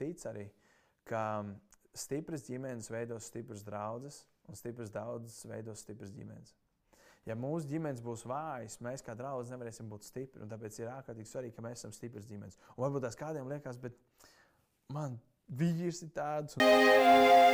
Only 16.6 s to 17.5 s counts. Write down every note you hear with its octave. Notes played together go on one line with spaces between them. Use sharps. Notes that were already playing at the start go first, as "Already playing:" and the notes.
Already playing: C4 G#4 D#5
F5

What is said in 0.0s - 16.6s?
ticu arī, ka stipras ģimenes veidos stipras draudzes, un stipras draudzes veidos stipras ģimenes. Ja mūsu ģimenes būs vājas, mēs kā draugi nevarēsim būt stipri. Tāpēc ir ārkārtīgi svarīgi, ka mēs esam stipras ģimenes. Un varbūt tās kādiem liekas, bet man vīrs ir tāds,